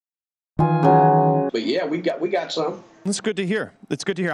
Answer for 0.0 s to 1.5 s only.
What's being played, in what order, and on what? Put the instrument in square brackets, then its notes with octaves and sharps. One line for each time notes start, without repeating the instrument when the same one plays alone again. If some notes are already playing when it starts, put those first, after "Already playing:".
[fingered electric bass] D#3 E3 [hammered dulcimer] F4 G#5
[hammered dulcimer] C#3 F#3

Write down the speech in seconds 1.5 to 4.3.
But yeah, we got we got some. That's good to hear. That's good to hear.